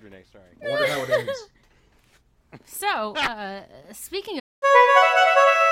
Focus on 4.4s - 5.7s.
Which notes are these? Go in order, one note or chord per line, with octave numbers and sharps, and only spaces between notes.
C#5
B4
C#5
F#5
E5
F#5
E5
C#5
E5